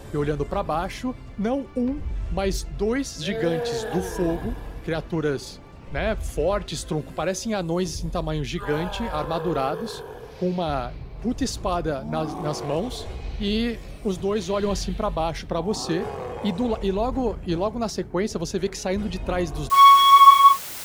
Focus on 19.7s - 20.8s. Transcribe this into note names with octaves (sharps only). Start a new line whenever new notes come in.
C#6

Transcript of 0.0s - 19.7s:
E olhando para baixo, não um, mas dois gigantes do fogo, criaturas né, fortes, tronco, parecem anões em tamanho gigante, armadurados, com uma puta espada nas, nas mãos, e os dois olham assim pra baixo pra você, e, do e logo e logo na sequência você vê que saindo de trás dos